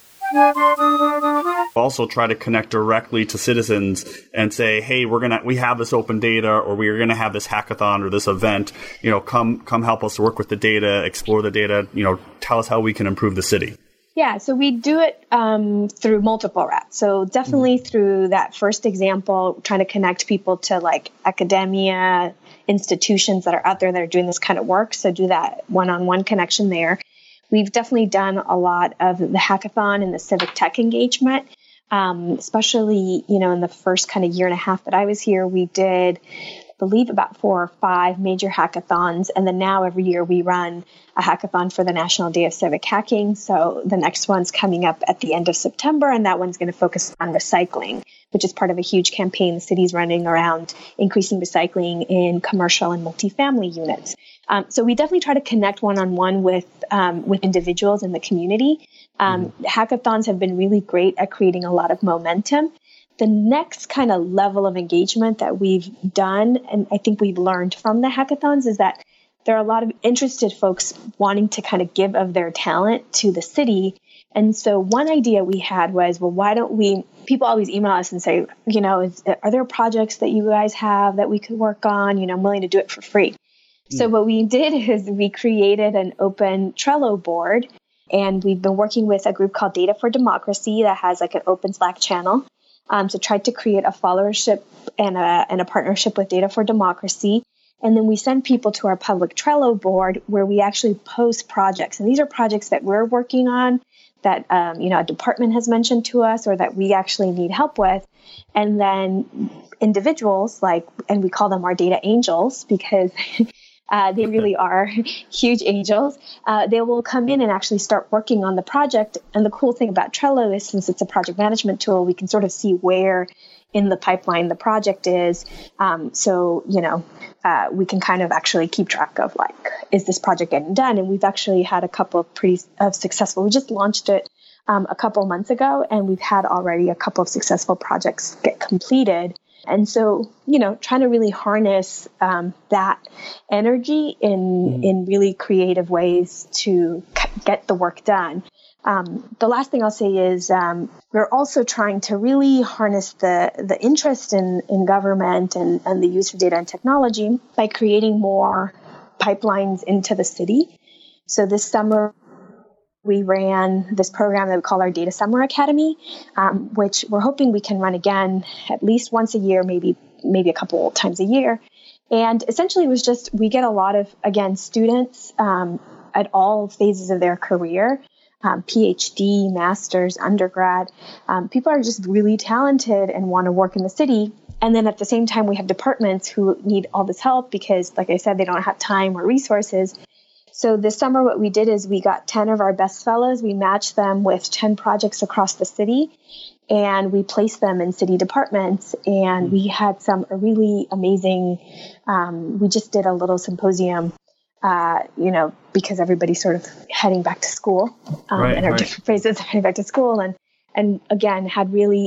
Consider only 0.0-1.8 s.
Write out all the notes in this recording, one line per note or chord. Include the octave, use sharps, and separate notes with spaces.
G5
D4 G#5
D4 C6
D4 D#6
D4
D4 D#6
D6
F4 D#6
A#5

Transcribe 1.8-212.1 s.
also try to connect directly to citizens and say hey we're gonna we have this open data or we are gonna have this hackathon or this event you know come come help us work with the data explore the data you know tell us how we can improve the city yeah, so we do it um, through multiple routes. So definitely mm-hmm. through that first example, trying to connect people to like academia, institutions that are out there that are doing this kind of work. So do that one-on-one connection there. We've definitely done a lot of the hackathon and the civic tech engagement. Um, especially, you know, in the first kind of year and a half that I was here, we did, believe, about four or five major hackathons. And then now every year we run a hackathon for the National Day of Civic Hacking. So the next one's coming up at the end of September, and that one's going to focus on recycling, which is part of a huge campaign the city's running around increasing recycling in commercial and multifamily units. Um, so we definitely try to connect one on one with um, with individuals in the community. Um, mm-hmm. Hackathons have been really great at creating a lot of momentum. The next kind of level of engagement that we've done, and I think we've learned from the hackathons, is that there are a lot of interested folks wanting to kind of give of their talent to the city. And so one idea we had was, well, why don't we? People always email us and say, you know, is, are there projects that you guys have that we could work on? You know, I'm willing to do it for free. Hmm. So what we did is we created an open Trello board and we've been working with a group called Data for Democracy that has like an open Slack channel. Um, to try to create a followership and a, and a partnership with Data for Democracy. And then we send people to our public Trello board where we actually post projects. And these are projects that we're working on that um, you know a department has mentioned to us or that we actually need help with. And then individuals like, and we call them our data angels because Uh, they really are huge angels. Uh, they will come in and actually start working on the project. And the cool thing about Trello is since it's a project management tool, we can sort of see where in the pipeline the project is. Um, so, you know, uh, we can kind of actually keep track of like, is this project getting done? And we've actually had a couple of pretty of successful, we just launched it um, a couple months ago, and we've had already a couple of successful projects get completed And so, you know, trying to really harness um, that energy in mm-hmm. in really creative ways to c- get the work done. Um, the last thing I'll say is um, we're also trying to really harness the, the interest in, in government and, and the use of data and technology by creating more pipelines into the city. So this summer, we ran this program that we call our Data Summer Academy, um, which we're hoping we can run again at least once a year, maybe maybe a couple times a year. And essentially, it was just we get a lot of again students um, at all phases of their career um, PhD, master's, undergrad. Um, people are just really talented and want to work in the city. And then at the same time, we have departments who need all this help because, like I said, they don't have time or resources. So this summer, what we did is we got 10 of our best fellows, we matched them with 10 projects across the city, and we placed them in city departments. And we had some really amazing, um, we just did a little symposium uh, you know, because everybody's sort of heading back to school um, right, and our right. different phases heading back to school. And, and again, had really